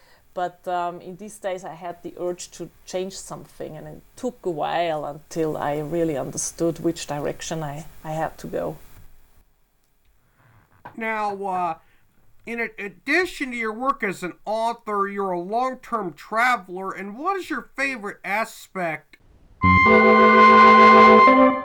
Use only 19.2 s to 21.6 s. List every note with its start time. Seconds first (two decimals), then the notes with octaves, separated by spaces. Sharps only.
19.63 F#2 C6
19.86 A3 G4 B4
21.27 C4 D5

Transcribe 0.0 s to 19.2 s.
But um, in these days, I had the urge to change something, and it took a while until I really understood which direction I, I had to go. Now, uh, in addition to your work as an author, you're a long term traveler, and what is your favorite aspect